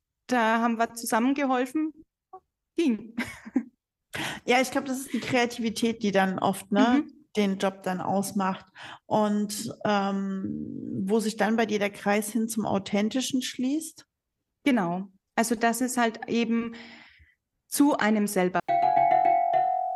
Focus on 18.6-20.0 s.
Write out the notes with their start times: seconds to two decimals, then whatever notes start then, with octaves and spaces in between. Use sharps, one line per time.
18.69 F5 G5
18.82 F#5 G#5
18.96 F5 G5
19.11 E5 F#5
19.25 F5 G5
19.53 E5 F#5